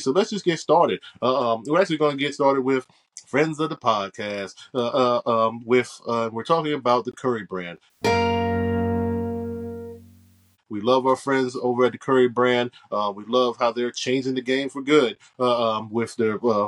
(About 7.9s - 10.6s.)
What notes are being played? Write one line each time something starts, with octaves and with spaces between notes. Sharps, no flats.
F#2 A#3 A#4 F5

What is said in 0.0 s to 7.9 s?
So let's just get started. Uh, um, we're actually going to get started with friends of the podcast. Uh, uh, um, with uh, we're talking about the Curry brand.